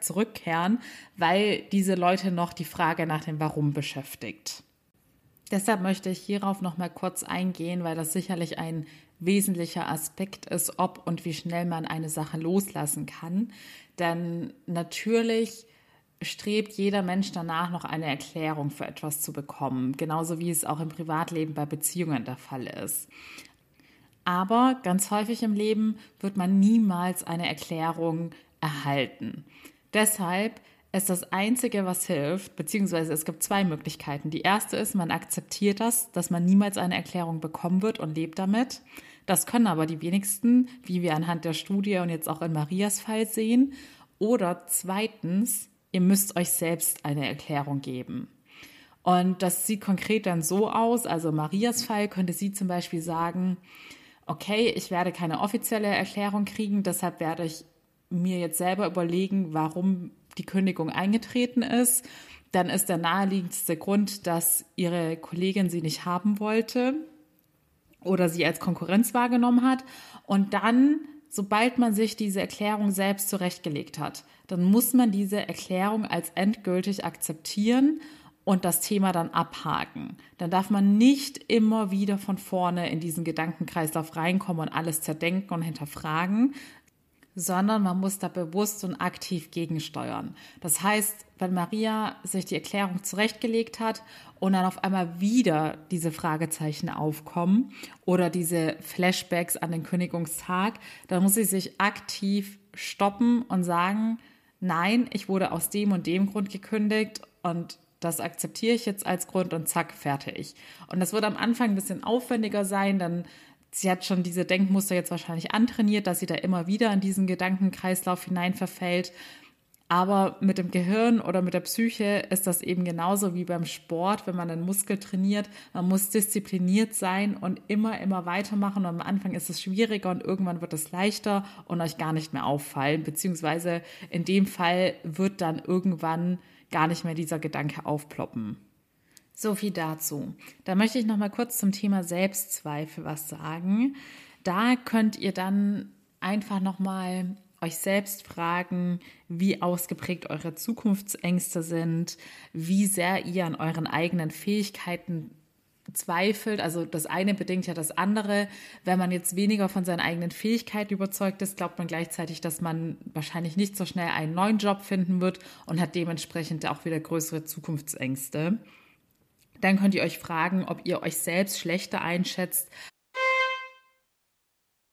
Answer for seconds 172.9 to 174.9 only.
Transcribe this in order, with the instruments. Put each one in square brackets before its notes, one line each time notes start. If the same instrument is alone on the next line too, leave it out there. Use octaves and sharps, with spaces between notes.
[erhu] C5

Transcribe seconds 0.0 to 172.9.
zurückkehren, weil diese Leute noch die Frage nach dem Warum beschäftigt. Deshalb möchte ich hierauf noch mal kurz eingehen, weil das sicherlich ein wesentlicher Aspekt ist, ob und wie schnell man eine Sache loslassen kann. Denn natürlich strebt jeder Mensch danach noch eine Erklärung für etwas zu bekommen, genauso wie es auch im Privatleben bei Beziehungen der Fall ist. Aber ganz häufig im Leben wird man niemals eine Erklärung erhalten. Deshalb ist das Einzige, was hilft, beziehungsweise es gibt zwei Möglichkeiten. Die erste ist, man akzeptiert das, dass man niemals eine Erklärung bekommen wird und lebt damit. Das können aber die wenigsten, wie wir anhand der Studie und jetzt auch in Marias Fall sehen. Oder zweitens, ihr müsst euch selbst eine Erklärung geben. Und das sieht konkret dann so aus, also Marias Fall könnte sie zum Beispiel sagen, okay, ich werde keine offizielle Erklärung kriegen, deshalb werde ich mir jetzt selber überlegen, warum die Kündigung eingetreten ist. Dann ist der naheliegendste Grund, dass ihre Kollegin sie nicht haben wollte oder sie als Konkurrenz wahrgenommen hat. Und dann, sobald man sich diese Erklärung selbst zurechtgelegt hat, dann muss man diese Erklärung als endgültig akzeptieren und das Thema dann abhaken. Dann darf man nicht immer wieder von vorne in diesen Gedankenkreislauf reinkommen und alles zerdenken und hinterfragen, sondern man muss da bewusst und aktiv gegensteuern. Das heißt, wenn Maria sich die Erklärung zurechtgelegt hat und dann auf einmal wieder diese Fragezeichen aufkommen oder diese Flashbacks an den Kündigungstag, dann muss sie sich aktiv stoppen und sagen, nein, ich wurde aus dem und dem Grund gekündigt und das akzeptiere ich jetzt als Grund und zack, fertig. Und das wird am Anfang ein bisschen aufwendiger sein, dann sie hat schon diese Denkmuster jetzt wahrscheinlich antrainiert, dass sie da immer wieder in diesen Gedankenkreislauf hinein verfällt. Aber mit dem Gehirn oder mit der Psyche ist das eben genauso wie beim Sport, wenn man einen Muskel trainiert. Man muss diszipliniert sein und immer, immer weitermachen. Und am Anfang ist es schwieriger und irgendwann wird es leichter und euch gar nicht mehr auffallen. Beziehungsweise in dem Fall wird dann irgendwann gar nicht mehr dieser Gedanke aufploppen. So viel dazu. Da möchte ich noch mal kurz zum Thema Selbstzweifel was sagen. Da könnt ihr dann einfach noch mal euch selbst fragen, wie ausgeprägt eure Zukunftsängste sind, wie sehr ihr an euren eigenen Fähigkeiten zweifelt. Also das eine bedingt ja das andere. Wenn man jetzt weniger von seinen eigenen Fähigkeiten überzeugt ist, glaubt man gleichzeitig, dass man wahrscheinlich nicht so schnell einen neuen Job finden wird und hat dementsprechend auch wieder größere Zukunftsängste. Dann könnt ihr euch fragen, ob ihr euch selbst schlechter einschätzt